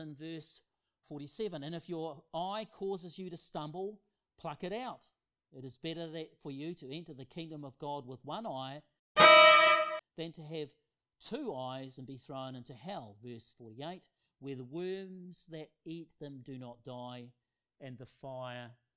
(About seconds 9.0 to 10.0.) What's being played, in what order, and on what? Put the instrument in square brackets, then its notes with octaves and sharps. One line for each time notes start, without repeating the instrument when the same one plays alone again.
[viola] E4 D#5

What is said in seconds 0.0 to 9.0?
in verse 47. And if your eye causes you to stumble, pluck it out. It is better that for you to enter the kingdom of God with one eye